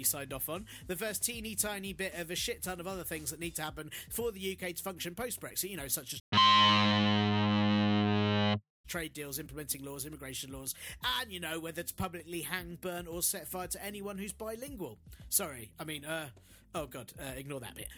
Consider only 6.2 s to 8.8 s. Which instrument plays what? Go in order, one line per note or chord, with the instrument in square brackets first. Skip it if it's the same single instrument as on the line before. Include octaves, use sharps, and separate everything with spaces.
[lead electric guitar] G#2 C6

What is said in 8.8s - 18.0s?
trade deals, implementing laws, immigration laws, and, you know, whether to publicly hang, burn, or set fire to anyone who's bilingual. Sorry, I mean, uh, oh god, uh, ignore that bit.